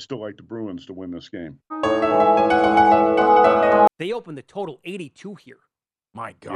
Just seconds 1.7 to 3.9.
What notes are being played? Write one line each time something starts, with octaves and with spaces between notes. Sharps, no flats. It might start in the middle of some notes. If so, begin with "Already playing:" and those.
Already playing: D#4
A2 C#5
E5
E3 G#3
E5
A2 G#5
F#5
E3 G#3 F#5
F#5
A2 E5
G#3 B3 F#5
F#5
A2 E5
D#5
G#3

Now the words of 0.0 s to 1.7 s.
still like the Bruins to win this game.